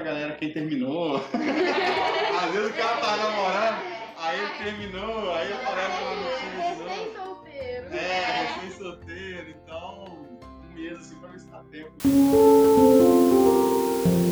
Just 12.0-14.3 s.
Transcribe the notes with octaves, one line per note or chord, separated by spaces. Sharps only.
C#4
A4
A4
C4
F4
G4
A#4
F3